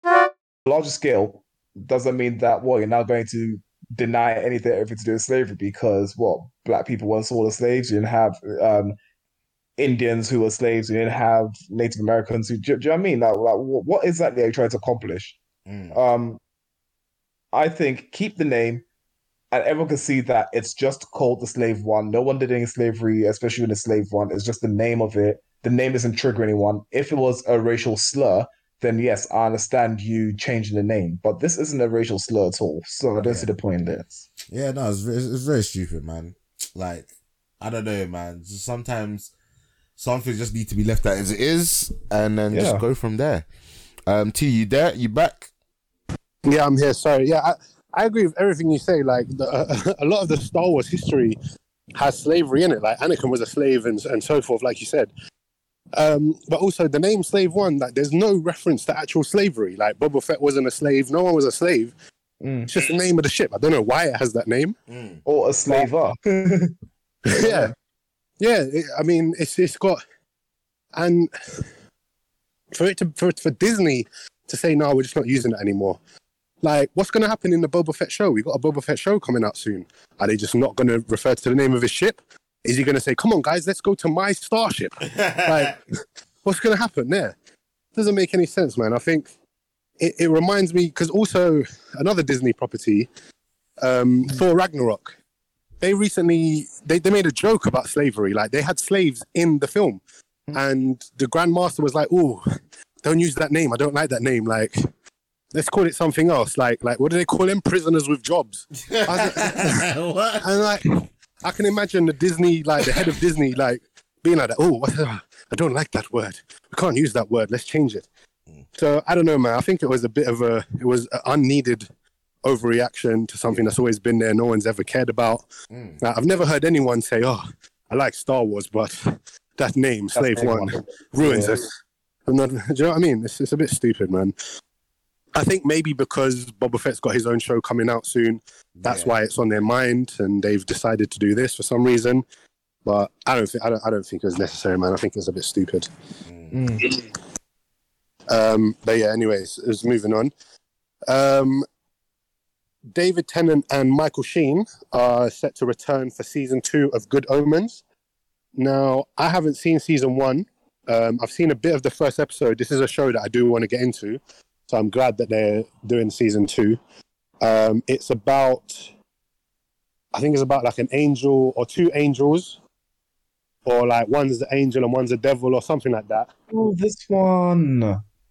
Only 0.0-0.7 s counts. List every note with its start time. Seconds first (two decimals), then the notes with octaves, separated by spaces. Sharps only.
0.05 F4
0.09 F#4
0.14 D5